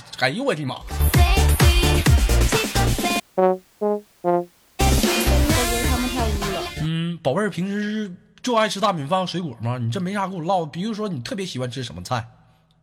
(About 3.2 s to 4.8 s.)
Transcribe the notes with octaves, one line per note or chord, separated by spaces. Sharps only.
F#3
G#3
F3